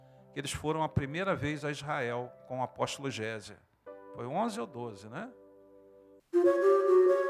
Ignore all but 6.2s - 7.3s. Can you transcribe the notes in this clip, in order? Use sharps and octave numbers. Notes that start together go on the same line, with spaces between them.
F4
C#5
G4
F#4
C#5